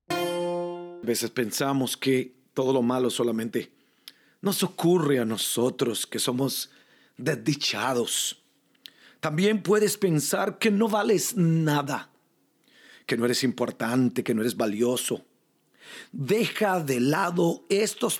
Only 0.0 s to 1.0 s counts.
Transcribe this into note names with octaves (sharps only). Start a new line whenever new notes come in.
F3 F4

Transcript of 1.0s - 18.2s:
veces pensamos que todo lo malo solamente nos ocurre a nosotros, que somos desdichados. También puedes pensar que no vales nada, que no eres importante, que no eres valioso. Deja de lado estos